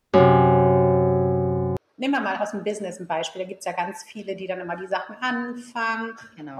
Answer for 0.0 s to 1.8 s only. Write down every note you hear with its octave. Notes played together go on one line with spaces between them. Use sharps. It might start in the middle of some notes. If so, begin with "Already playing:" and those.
F#2 C3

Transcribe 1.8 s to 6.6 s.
nehmen wir mal aus dem Business ein Beispiel, da gibt es ja ganz viele, die dann immer die Sachen anfangen genau.